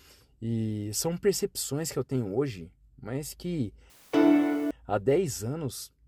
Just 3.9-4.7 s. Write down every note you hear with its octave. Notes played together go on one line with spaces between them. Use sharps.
D4 E4 A4 E5 F#5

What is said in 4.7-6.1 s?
há 10 anos